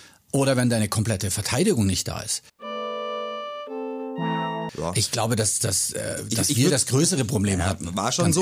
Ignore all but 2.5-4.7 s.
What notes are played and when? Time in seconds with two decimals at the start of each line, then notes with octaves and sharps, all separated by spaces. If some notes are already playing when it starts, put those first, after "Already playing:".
2.62 A3 B4 D5
3.69 C4 A4
4.18 E3 A3 A#5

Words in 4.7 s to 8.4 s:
Ja. Ich glaube, dass, dass, äh, dass ich, ich wir das größere Problem ja, hatten. War schon so.